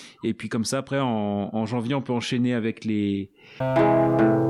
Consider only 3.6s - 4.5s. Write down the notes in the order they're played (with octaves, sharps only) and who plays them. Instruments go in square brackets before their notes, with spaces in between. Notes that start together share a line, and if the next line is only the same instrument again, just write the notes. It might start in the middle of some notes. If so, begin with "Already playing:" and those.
Already playing: [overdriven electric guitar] C3
[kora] E3 G#3
A2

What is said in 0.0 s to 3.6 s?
Et puis comme ça, après en, en janvier, on peut enchaîner avec les,